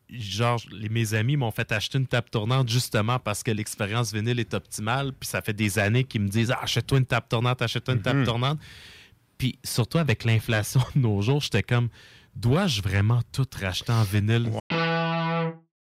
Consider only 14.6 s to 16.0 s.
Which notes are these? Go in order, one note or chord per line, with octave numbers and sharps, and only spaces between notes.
E3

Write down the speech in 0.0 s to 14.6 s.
Genre, les, mes amis m'ont fait acheter une table tournante justement parce que l'expérience vinyle est optimale. Puis ça fait des années qu'ils me disent ah, achète-toi une table tournante, achète-toi une table Mhm. tournante. Puis surtout avec l'inflation de nos jours, j'étais comme dois-je vraiment tout racheter en vinyle?